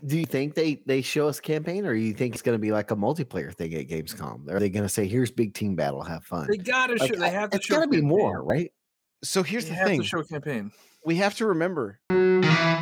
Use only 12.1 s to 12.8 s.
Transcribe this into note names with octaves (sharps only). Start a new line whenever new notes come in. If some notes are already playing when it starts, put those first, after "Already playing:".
Already playing: F#3
D#3
E3